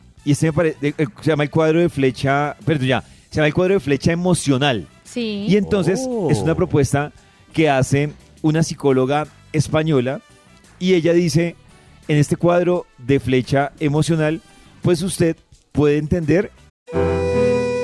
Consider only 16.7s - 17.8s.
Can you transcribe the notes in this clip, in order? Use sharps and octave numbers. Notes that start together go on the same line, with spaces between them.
F2 C3 E3 B4
B2 G#3 B3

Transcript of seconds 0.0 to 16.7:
Y este me parece, se llama el cuadro de flecha, perdón ya, se llama el cuadro de flecha emocional. Sí. Y entonces Oh. es una propuesta que hace una psicóloga española y ella dice, en este cuadro de flecha emocional, pues usted puede entender